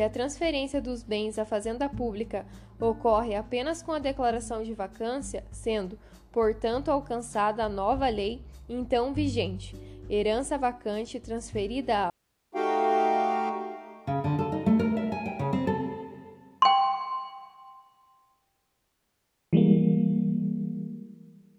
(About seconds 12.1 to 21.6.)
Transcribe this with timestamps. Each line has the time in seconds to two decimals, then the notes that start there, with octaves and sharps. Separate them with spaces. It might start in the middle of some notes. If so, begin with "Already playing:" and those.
12.55 A3 D#4 F#4 G4 F5 G5
14.07 C#3
14.24 D3
14.39 A4
14.52 D#4
14.66 A3
14.79 A#4
14.97 E5
15.12 G#5
15.26 G5
15.39 C#3
15.53 C4
15.67 A4
16.62 G5 C6
19.53 E3 G3 G#3 A#3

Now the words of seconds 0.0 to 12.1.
a transferência dos bens à fazenda pública ocorre apenas com a declaração de vacância, sendo, portanto, alcançada a nova lei então vigente, herança vacante transferida